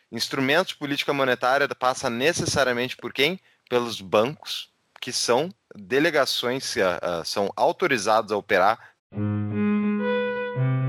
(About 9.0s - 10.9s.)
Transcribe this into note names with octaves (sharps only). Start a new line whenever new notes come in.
G#2
G#3
B4
C3